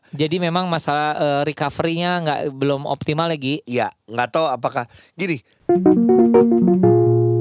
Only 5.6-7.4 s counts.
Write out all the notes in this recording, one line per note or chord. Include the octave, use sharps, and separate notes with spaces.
F4
F#3
D#4 F#4
A#3
F#4
A#3 F4
F#4 A#4
A#3
F4
F#3
F4
A#2 F4 G#4
A#2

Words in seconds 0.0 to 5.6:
Jadi memang masalah eh, recovery-nya nggak belum optimal lagi. Iya, nggak tahu apakah gini